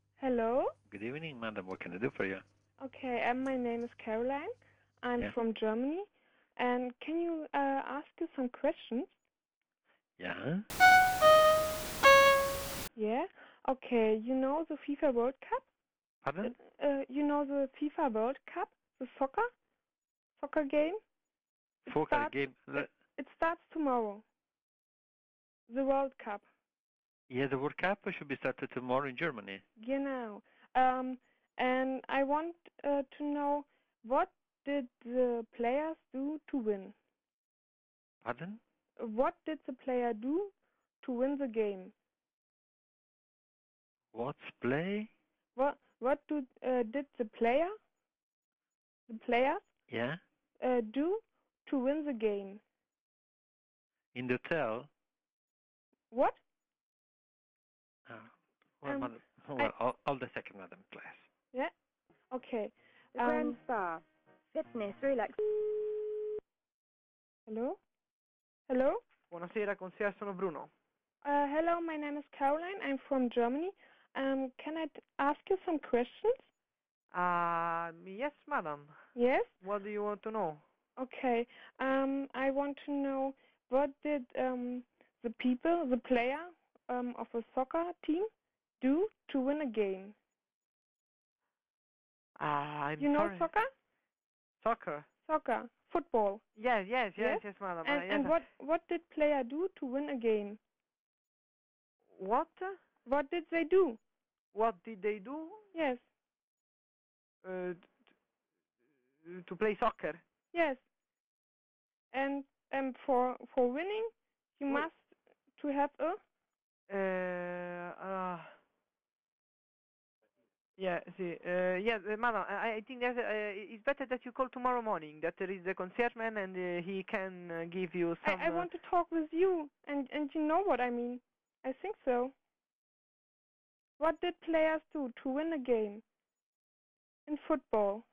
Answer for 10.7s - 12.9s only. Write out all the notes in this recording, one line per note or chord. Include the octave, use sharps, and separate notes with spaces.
F#5
D#5
C#5